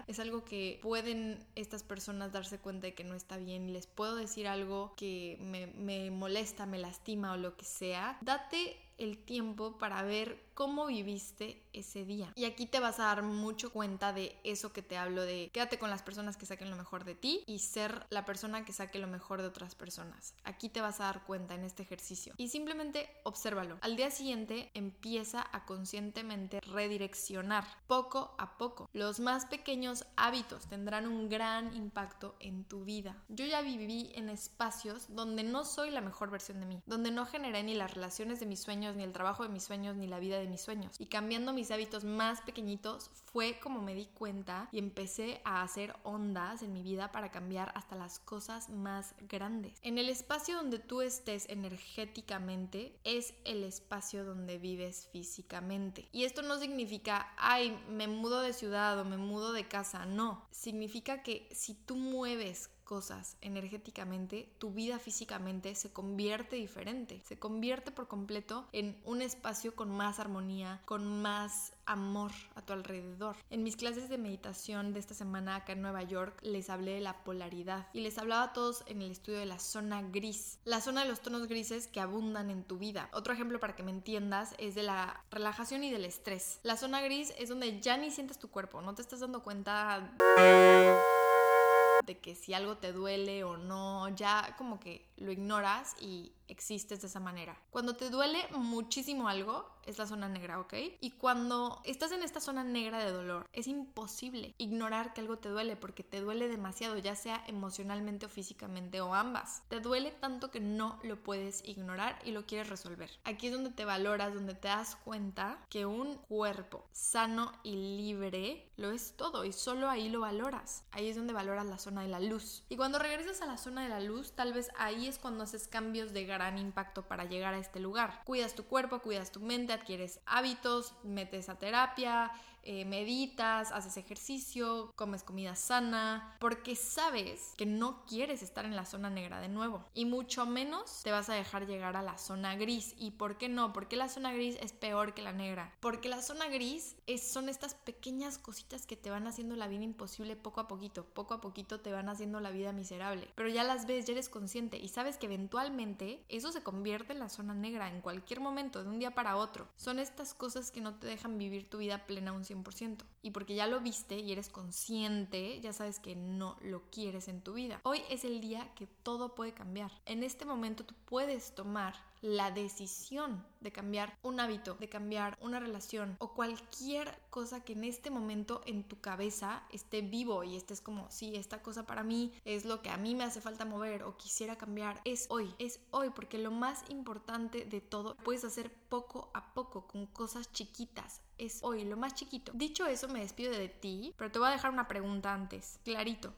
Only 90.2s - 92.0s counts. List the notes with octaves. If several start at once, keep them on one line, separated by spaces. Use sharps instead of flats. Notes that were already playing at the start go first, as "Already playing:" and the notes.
Already playing: F#4 A#4 C#5
F#3
A#4 C#5 F#5 C6